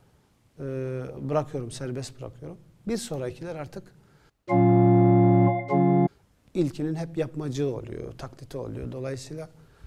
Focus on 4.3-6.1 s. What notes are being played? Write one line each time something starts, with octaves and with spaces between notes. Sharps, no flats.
A#2 F#3 C#4 F4 F5
C#3 F#3 C#4 F4 F5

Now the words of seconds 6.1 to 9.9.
ilkinin hep yapmacığı oluyor, taklidi oluyor. Dolayısıyla